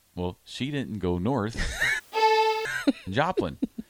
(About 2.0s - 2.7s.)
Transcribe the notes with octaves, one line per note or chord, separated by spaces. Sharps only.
A4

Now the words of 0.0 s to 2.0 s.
Well, she didn't go north.